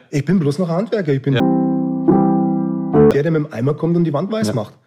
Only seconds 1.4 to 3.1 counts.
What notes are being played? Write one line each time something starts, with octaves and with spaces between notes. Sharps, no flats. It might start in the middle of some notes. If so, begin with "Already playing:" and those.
Already playing: E3 G3 C4 G4
E3 G3 C4 G4
D3 A3